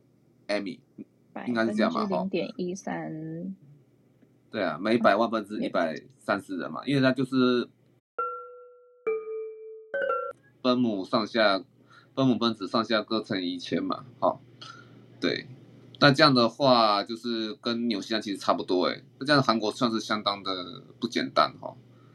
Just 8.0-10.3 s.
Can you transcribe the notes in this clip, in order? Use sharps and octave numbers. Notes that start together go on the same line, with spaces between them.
B4
A4
C#5
C5
B4